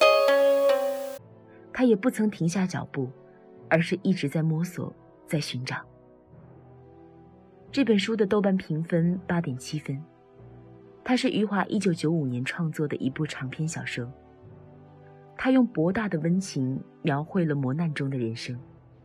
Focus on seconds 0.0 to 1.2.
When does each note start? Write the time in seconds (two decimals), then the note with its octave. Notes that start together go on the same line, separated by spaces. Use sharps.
0.01 G#4 C#5 D#5
0.28 C#4
0.69 C4